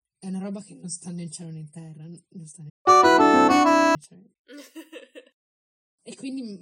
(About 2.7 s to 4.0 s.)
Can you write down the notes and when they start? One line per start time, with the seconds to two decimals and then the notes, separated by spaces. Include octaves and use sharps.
2.87 F#4 D5
3.03 E4 B4
3.18 D4 A4
3.33 C4
3.49 D4 F#4
3.65 E4